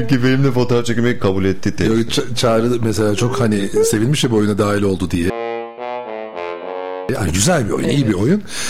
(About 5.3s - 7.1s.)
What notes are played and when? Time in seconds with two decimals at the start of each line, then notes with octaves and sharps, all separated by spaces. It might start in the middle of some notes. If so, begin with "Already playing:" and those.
Already playing: A#2
5.78 B2
6.05 A2
6.34 F2
6.62 F#2